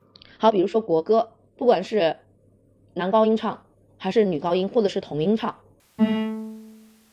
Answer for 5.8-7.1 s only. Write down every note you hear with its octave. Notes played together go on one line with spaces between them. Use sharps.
A3